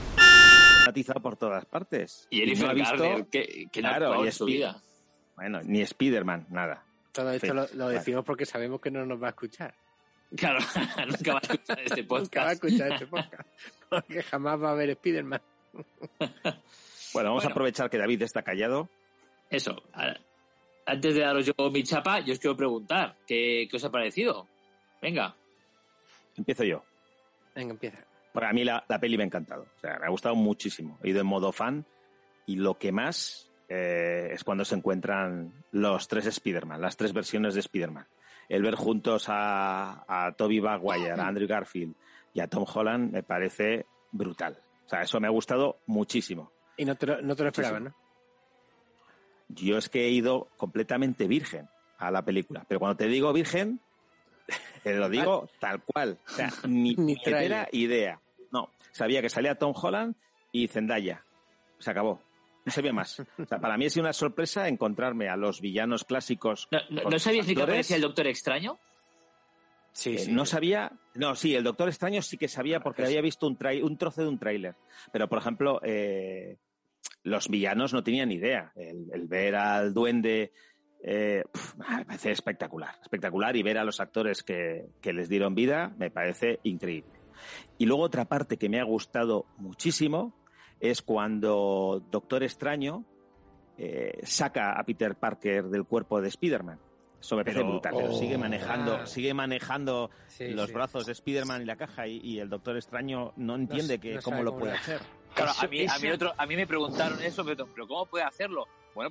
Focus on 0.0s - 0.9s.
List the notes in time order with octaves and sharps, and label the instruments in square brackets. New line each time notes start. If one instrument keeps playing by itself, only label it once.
[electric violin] F6 A6